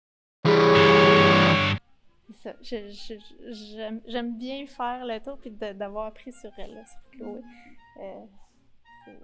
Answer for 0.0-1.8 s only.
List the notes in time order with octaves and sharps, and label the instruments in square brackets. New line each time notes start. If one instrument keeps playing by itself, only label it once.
[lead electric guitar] E3 G3 [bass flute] G#4 [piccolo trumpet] C#5
[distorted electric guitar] G2 D3